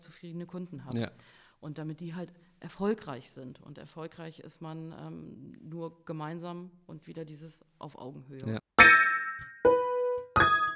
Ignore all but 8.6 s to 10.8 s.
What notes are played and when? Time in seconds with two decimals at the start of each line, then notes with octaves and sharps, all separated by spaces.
8.79 E6 G6 A6 A#6 C#7 D#7
9.65 B4
10.36 D#6 G#6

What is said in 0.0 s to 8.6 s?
zufriedene Kunden habe. Ja. Und damit die halt erfolgreich sind. Und erfolgreich ist man ähm, nur gemeinsam und wieder dieses auf Augenhöhe. Ja.